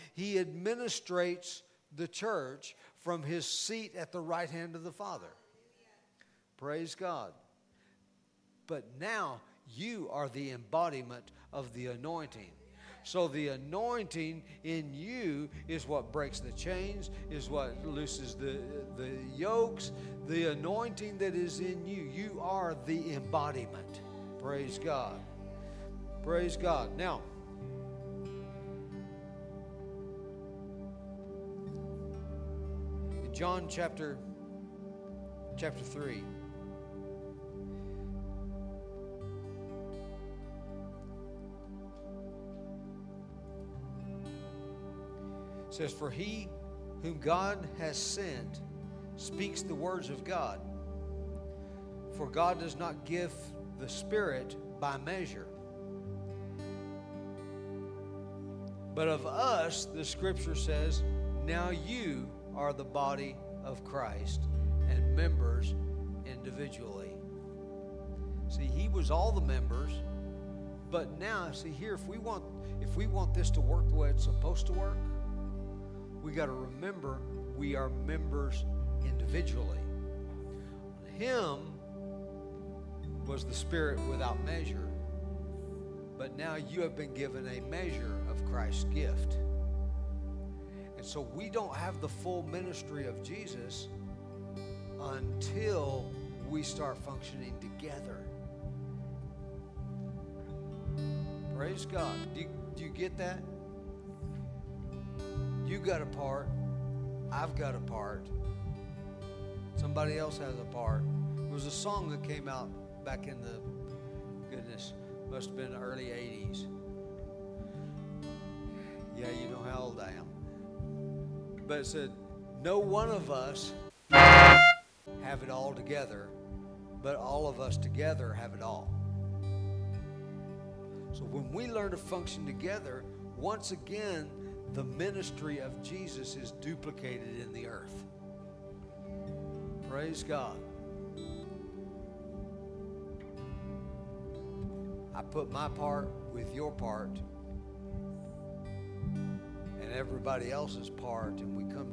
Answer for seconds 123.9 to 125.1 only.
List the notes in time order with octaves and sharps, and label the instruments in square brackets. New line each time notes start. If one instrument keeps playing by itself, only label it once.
[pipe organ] D#2 C#3 F3 F5